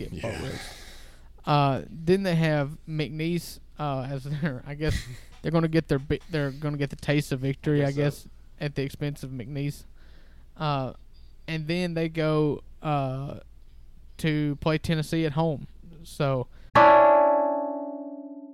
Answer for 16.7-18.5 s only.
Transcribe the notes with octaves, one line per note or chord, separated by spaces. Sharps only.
C#4 D4 E4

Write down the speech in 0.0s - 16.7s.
get boat Yeah. raced. Uh, then they have McNeese uh, as their. I guess they're going to get their. bi- They're going to get the taste of victory. I Guess so. guess at the expense of McNeese. Uh, and then they go uh, to play Tennessee at home. So